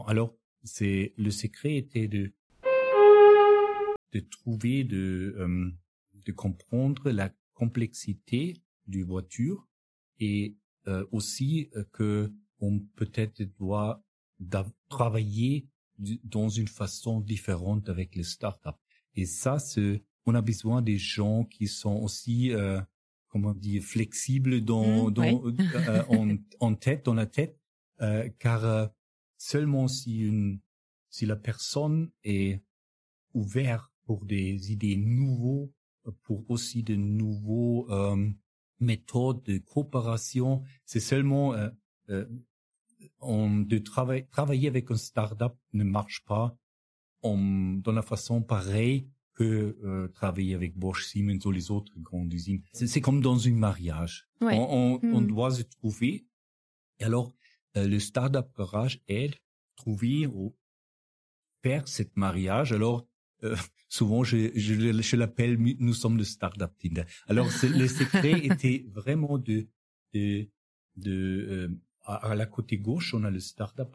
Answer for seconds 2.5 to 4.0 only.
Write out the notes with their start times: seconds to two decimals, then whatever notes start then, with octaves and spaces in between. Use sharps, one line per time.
2.65 C5
2.95 G#4